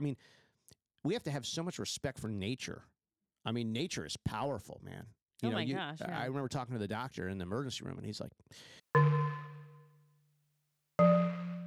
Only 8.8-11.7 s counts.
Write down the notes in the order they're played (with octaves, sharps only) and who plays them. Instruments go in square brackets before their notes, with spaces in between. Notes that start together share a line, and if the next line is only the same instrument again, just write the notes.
[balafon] D3
F3